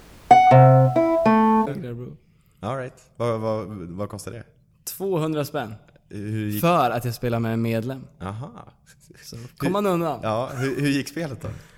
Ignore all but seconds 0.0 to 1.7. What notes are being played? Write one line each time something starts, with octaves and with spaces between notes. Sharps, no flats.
F#5
C3
E4
A3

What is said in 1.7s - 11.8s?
ligger i Örebro. All right. Vad, vad, vad kostar det? 200 spänn. Hur gick... För att jag spelar med en medlem. Aha. Så kom man undan. Ja, hur, hur gick spelet då?